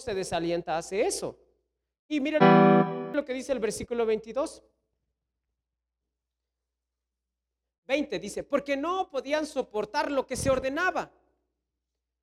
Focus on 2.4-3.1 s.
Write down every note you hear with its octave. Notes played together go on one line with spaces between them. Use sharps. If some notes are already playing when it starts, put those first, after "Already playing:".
Already playing: E3 G3 B3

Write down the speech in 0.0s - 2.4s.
se desalienta hace eso. Y mire